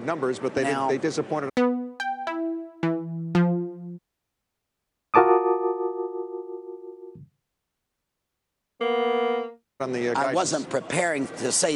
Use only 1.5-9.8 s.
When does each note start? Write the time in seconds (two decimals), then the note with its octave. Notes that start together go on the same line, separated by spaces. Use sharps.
1.57 B3
2.00 G5
2.27 E4
2.83 E3
3.35 F3
5.14 F4 F#4 A#4 A5 D6 D#6
8.81 A#3 B3